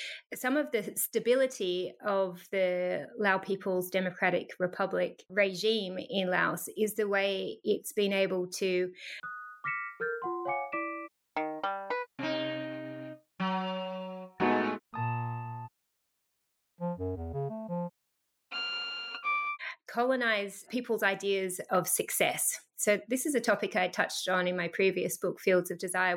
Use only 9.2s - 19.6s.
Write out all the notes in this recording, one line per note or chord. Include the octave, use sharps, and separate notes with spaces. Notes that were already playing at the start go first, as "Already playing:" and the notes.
D#6 F#6
D6 F6 A#6 B6 C#7 E7
A4 A#4 F6 G6 A6
F4 F#5 C6
C#5 F5 F#5 G#5 D6 C#7
E4 D5 D6 B6 D7 E7
D#3
G3
B4
C3 D#4
F#3
A2 G#3 A3 B3 D#4 F#4
A#2 A5 D#6
F3
F#2
E2
C#3
A3
F3
F6
D6